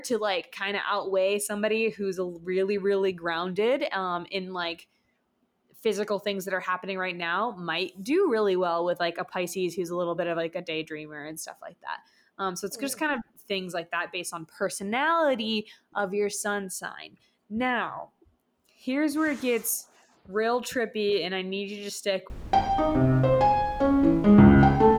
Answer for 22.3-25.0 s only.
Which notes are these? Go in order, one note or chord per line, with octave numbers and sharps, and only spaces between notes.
G5
D#4
C3
C5
G#5
C#4
E3
G#3
C#2
G5
A3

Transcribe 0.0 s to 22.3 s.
to like kind of outweigh somebody who's a really really grounded um in like physical things that are happening right now might do really well with like a Pisces who's a little bit of like a daydreamer and stuff like that. Um, so it's just kind of things like that based on personality of your sun sign. Now, here's where it gets real trippy, and I need you to stick